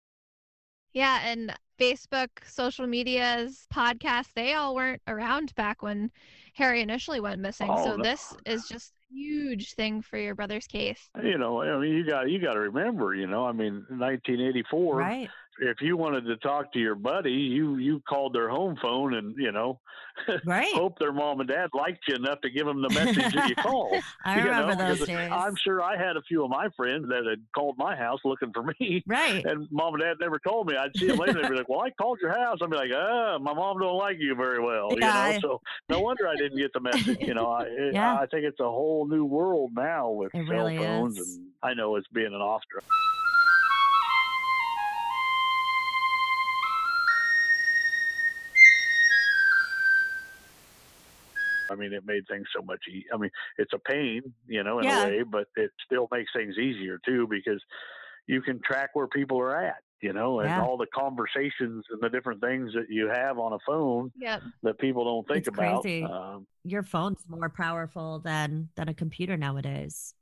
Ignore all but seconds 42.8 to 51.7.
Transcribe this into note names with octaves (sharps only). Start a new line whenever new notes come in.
E6
F6
F6
G6
E6
C#6
E6
A#5
C6
C6
C6
A#5
G#5
A#5
C6
E6
F6
A#6
C7
A#6
A#6
G#6
G6
F6
G6
G6
G#6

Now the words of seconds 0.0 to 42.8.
Yeah, and Facebook, social medias, podcasts, they all weren't around back when Harry initially went missing. Oh, so no. this is just a huge thing for your brother's case. You know, I mean, you got you got to remember, you know, I mean, 1984. Right. If you wanted to talk to your buddy, you you called their home phone, and you know, Right. hope their mom and dad liked you enough to give them the message that you called. I you remember know? those days. I'm sure I had a few of my friends that had called my house looking for me. right. And mom and dad never told me. I'd see them later. They'd be like, "Well, I called your house." I'd be like, "Ah, my mom don't like you very well." Yeah. You know, so no wonder I didn't get the message. You know, I, it, Yeah. I think it's a whole new world now with It cell really phones, is. and I know it's being an officer.